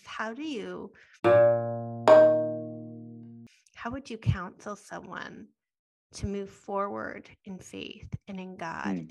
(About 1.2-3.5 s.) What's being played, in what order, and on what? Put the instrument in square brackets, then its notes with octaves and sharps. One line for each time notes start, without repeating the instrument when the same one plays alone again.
[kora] A#2
[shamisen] D#3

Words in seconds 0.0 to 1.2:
How do you,